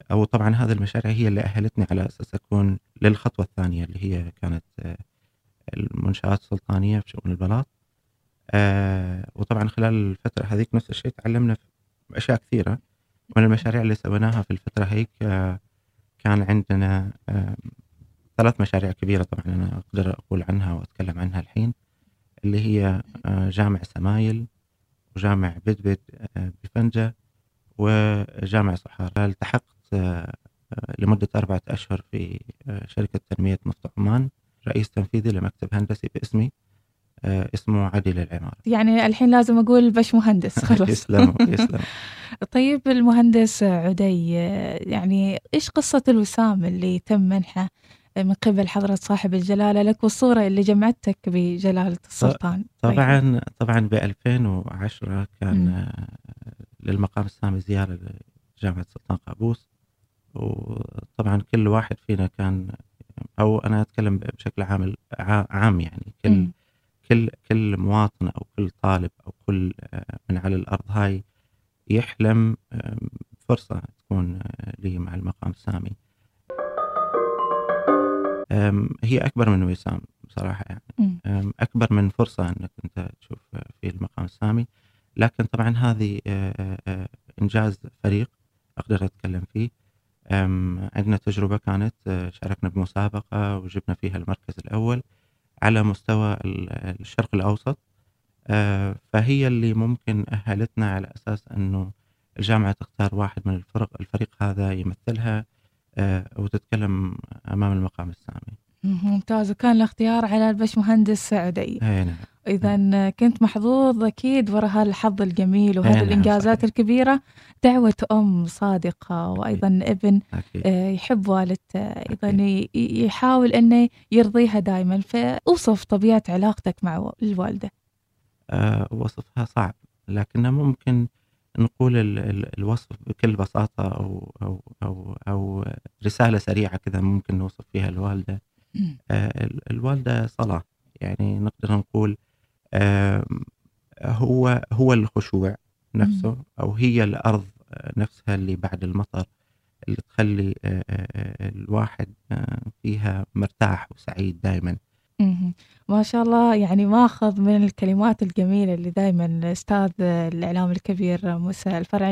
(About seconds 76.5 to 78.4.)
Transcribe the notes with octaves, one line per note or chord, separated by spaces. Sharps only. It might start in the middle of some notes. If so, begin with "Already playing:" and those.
Already playing: F#4 C5
D5 D6
D#5 D#6
D#5 D#6
F#4 A#4 D5 D6
C6
D5 D6
D5 D6
D4 G4 C5 D#5 D#6
D5 D6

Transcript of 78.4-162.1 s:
هي أكبر من وسام بصراحة يعني. أكبر من فرصة إنك أنت تشوف في المقام السامي. لكن طبعا هذه إنجاز فريق. أقدر أتكلم فيه عندنا تجربة كانت شاركنا بمسابقة وجبنا فيها المركز الأول على مستوى الشرق الأوسط فهي اللي ممكن أهلتنا على أساس أنه الجامعة تختار واحد من الفرق الفريق هذا يمثلها آه، وتتكلم أمام المقام السامي. ممتاز وكان الاختيار على البشمهندس سعدي. إي نعم. إذا كنت محظوظ أكيد ورا هالحظ الجميل وهذه نعم الإنجازات صحيح. الكبيرة دعوة أم صادقة وأيضا ابن أكيد. آه، يحب والدته أيضا يحاول أنه يرضيها دائما فأوصف طبيعة علاقتك مع الوالدة. أه وصفها صعب لكنه ممكن نقول الوصف بكل بساطة أو أو أو أو رسالة سريعة كذا ممكن نوصف فيها الوالدة آه، الوالدة صلاة. يعني نقدر نقول هو هو الخشوع نفسه أو هي الأرض نفسها اللي بعد المطر اللي تخلي آه، آه، الواحد فيها مرتاح وسعيد دائما ما شاء الله يعني ماخذ من الكلمات الجميلة اللي دائما الأستاذ الإعلام الكبير موسى الفرعي